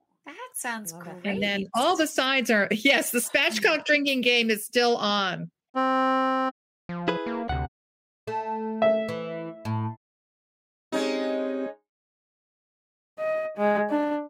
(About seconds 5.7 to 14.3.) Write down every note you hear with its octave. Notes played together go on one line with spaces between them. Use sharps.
C4
F3
E4 G#4 B4
A#3
D2 C3 F#5
A3
E5
E3
A2
G#3 C4 C#4 D#4 G4
D#5
G#3
D4